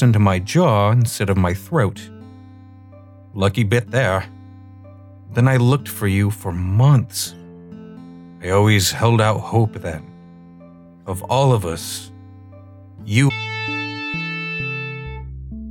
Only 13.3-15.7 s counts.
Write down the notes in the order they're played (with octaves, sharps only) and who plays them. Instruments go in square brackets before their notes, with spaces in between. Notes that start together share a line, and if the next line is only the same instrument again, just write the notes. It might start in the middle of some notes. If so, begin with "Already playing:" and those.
Already playing: [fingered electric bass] A2 [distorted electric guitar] A4
[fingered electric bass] D4
E3
C3
C2
A3